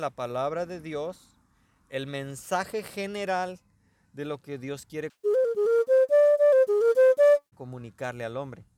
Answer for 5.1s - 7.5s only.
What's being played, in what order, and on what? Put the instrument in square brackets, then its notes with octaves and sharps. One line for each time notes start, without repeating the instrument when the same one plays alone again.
[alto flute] G#4
C5
A#4
G#4
A#4
C5
D5
D5
C5
G#4
A#4
C5
D5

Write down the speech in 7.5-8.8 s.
comunicarle al hombre.